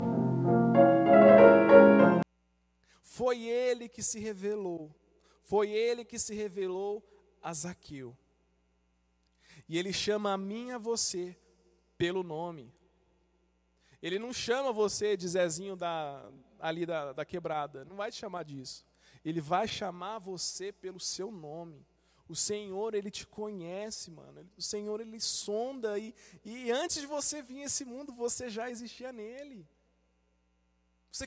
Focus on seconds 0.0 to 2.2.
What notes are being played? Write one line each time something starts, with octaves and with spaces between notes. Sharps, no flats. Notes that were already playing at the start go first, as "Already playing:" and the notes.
Already playing: C3 F3 A#3
C3
F3 A#3
E3 C#5 F5
G#3 C#4 F5
E5
C#5
C5 E5
E3 A#4 C#5
G#3 C#4 A#4 C#5
F3 C5